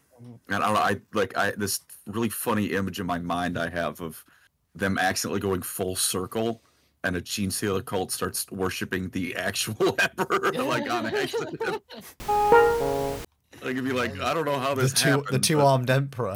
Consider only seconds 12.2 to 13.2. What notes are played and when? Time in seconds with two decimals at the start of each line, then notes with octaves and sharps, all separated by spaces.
12.29 G#4
12.52 A#4
12.80 C#3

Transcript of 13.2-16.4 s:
Like it'd be like, I don't know how The this two, happened. the two but- armed emperor.